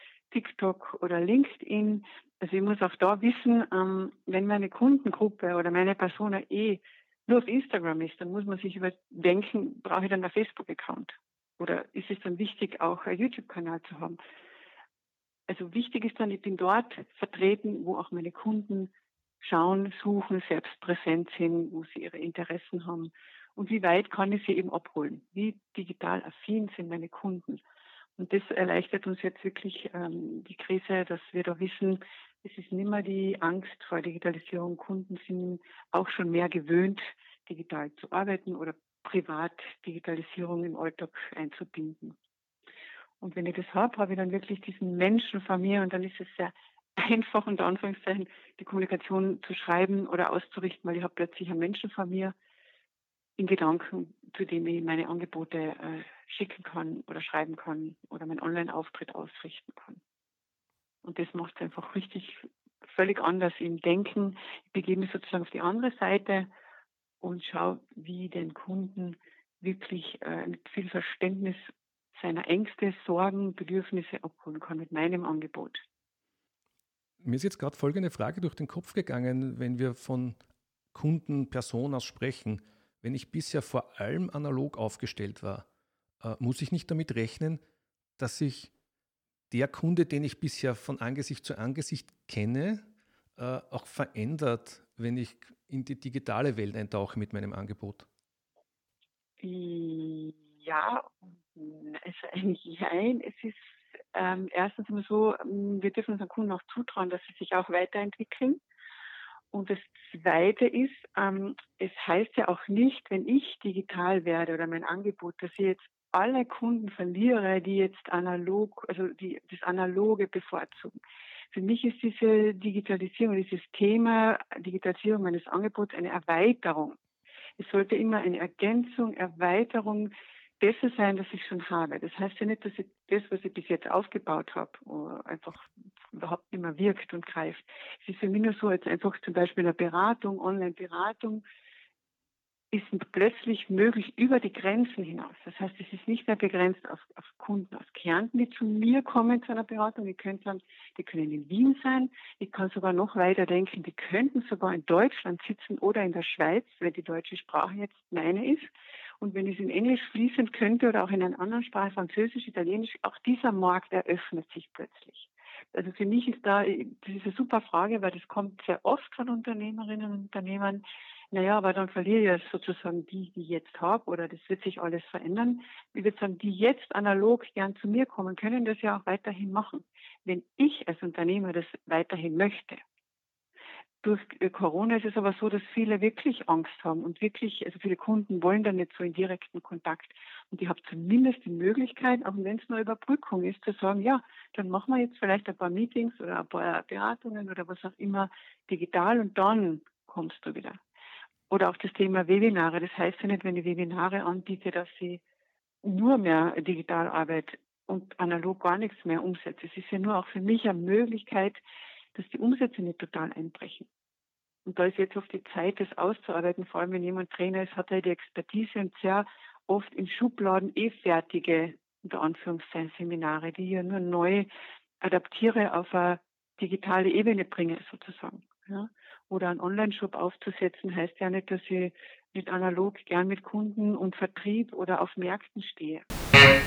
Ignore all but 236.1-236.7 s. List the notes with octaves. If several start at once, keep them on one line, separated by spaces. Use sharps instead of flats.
C#3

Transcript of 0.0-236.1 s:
TikTok oder LinkedIn? Also ich muss auch da wissen, ähm, wenn meine Kundengruppe oder meine Person eh nur auf Instagram ist, dann muss man sich überdenken, brauche ich dann einen Facebook-Account? Oder ist es dann wichtig, auch einen YouTube-Kanal zu haben? Also wichtig ist dann, ich bin dort vertreten, wo auch meine Kunden schauen, suchen, selbst präsent sind, wo sie ihre Interessen haben. Und wie weit kann ich sie eben abholen? Wie digital affin sind meine Kunden? Und das erleichtert uns jetzt wirklich ähm, die Krise, dass wir da wissen, es ist nicht mehr die Angst vor Digitalisierung. Kunden sind auch schon mehr gewöhnt, digital zu arbeiten oder privat Digitalisierung im Alltag einzubinden. Und wenn ich das habe, habe ich dann wirklich diesen Menschen vor mir und dann ist es sehr einfach, unter Anführungszeichen, die Kommunikation zu schreiben oder auszurichten, weil ich habe plötzlich einen Menschen vor mir in Gedanken, zu dem ich meine Angebote äh, schicken kann oder schreiben kann oder meinen Online-Auftritt ausrichten kann. Und das macht es einfach richtig völlig anders im Denken. Ich begebe mich sozusagen auf die andere Seite und schaue, wie den Kunden wirklich äh, mit viel Verständnis seiner Ängste, Sorgen, Bedürfnisse abholen kann mit meinem Angebot. Mir ist jetzt gerade folgende Frage durch den Kopf gegangen, wenn wir von Kunden, Personas sprechen. Wenn ich bisher vor allem analog aufgestellt war, äh, muss ich nicht damit rechnen, dass sich der Kunde, den ich bisher von Angesicht zu Angesicht kenne, äh, auch verändert, wenn ich in die digitale Welt eintauche mit meinem Angebot? Ja, also nein. Es ist ähm, erstens immer so, ähm, wir dürfen unseren Kunden auch zutrauen, dass sie sich auch weiterentwickeln. Und das Zweite ist, ähm, es heißt ja auch nicht, wenn ich digital werde oder mein Angebot, dass ich jetzt alle Kunden verliere, die jetzt analog, also die das Analoge bevorzugen. Für mich ist diese Digitalisierung, dieses Thema Digitalisierung meines Angebots eine Erweiterung. Es sollte immer eine Ergänzung, Erweiterung besser sein, das ich schon habe. Das heißt ja nicht, dass ich das, was ich bis jetzt aufgebaut habe, einfach überhaupt nicht mehr wirkt und greift. Es ist für mich nur so, als einfach zum Beispiel eine Beratung, Online-Beratung, ist plötzlich möglich über die Grenzen hinaus. Das heißt, es ist nicht mehr begrenzt auf, auf, Kunden aus Kärnten, die zu mir kommen zu einer Beratung. Die können, dann, die können in Wien sein. Ich kann sogar noch weiter denken, die könnten sogar in Deutschland sitzen oder in der Schweiz, wenn die deutsche Sprache jetzt meine ist. Und wenn es in Englisch fließen könnte oder auch in einer anderen Sprache, Französisch, Italienisch, auch dieser Markt eröffnet sich plötzlich. Also für mich ist da, das ist eine super Frage, weil das kommt sehr oft von Unternehmerinnen und Unternehmern naja, aber dann verliere ich sozusagen die, die ich jetzt habe, oder das wird sich alles verändern. Ich würde sagen, die jetzt analog gern zu mir kommen, können das ja auch weiterhin machen, wenn ich als Unternehmer das weiterhin möchte. Durch äh, Corona ist es aber so, dass viele wirklich Angst haben und wirklich, also viele Kunden wollen dann nicht so in direkten Kontakt. Und ich habe zumindest die Möglichkeit, auch wenn es nur Überbrückung ist, zu sagen, ja, dann machen wir jetzt vielleicht ein paar Meetings oder ein paar Beratungen oder was auch immer digital und dann kommst du wieder. Oder auch das Thema Webinare. Das heißt ja nicht, wenn ich Webinare anbiete, dass ich nur mehr digital arbeite und analog gar nichts mehr umsetze. Es ist ja nur auch für mich eine Möglichkeit, dass die Umsätze nicht total einbrechen. Und da ist jetzt oft die Zeit, das auszuarbeiten, vor allem wenn jemand Trainer ist, hat er die Expertise und sehr oft in Schubladen eh fertige, unter Anführungszeichen, Seminare, die ich ja nur neu adaptiere auf eine digitale Ebene bringe, sozusagen. Ja? Oder einen Online-Shop aufzusetzen, heißt ja nicht, dass ich nicht analog gern mit Kunden und Vertrieb oder auf Märkten stehe.